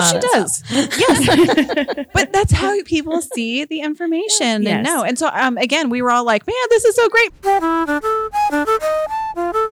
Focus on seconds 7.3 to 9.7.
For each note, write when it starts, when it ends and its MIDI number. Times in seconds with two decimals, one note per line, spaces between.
7.44 7.58 67
7.61 7.85 64
7.87 7.97 62
8.02 8.27 69
8.33 8.50 80
8.51 8.65 62
8.66 8.75 69
8.81 9.05 75
9.09 9.31 81
9.35 9.51 65
9.53 9.64 69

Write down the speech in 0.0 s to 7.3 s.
Oh, she does. yes. but that's how people see the information and know. And so, um, again, we were all like, man, this is so great.